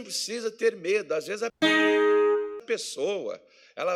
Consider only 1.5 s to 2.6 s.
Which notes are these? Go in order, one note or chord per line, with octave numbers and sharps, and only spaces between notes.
G#3 D#4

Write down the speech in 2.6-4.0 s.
pessoa, ela